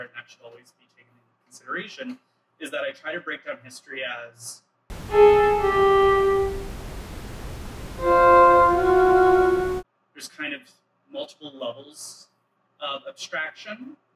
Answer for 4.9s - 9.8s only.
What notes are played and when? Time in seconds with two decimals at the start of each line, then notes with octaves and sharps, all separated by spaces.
5.10 G#4 A4
5.61 G4
8.01 F4 C5
8.74 F#4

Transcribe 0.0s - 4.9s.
and that should always be taken into consideration, is that I try to break down history as